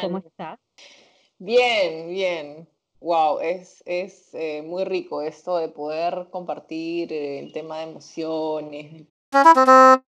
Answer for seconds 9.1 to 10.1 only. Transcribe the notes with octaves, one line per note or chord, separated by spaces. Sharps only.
C#4
E4
C4
C4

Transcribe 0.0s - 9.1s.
¿Cómo estás? Bien, bien. Wow, es, es eh, muy rico esto de poder compartir el tema de emociones, el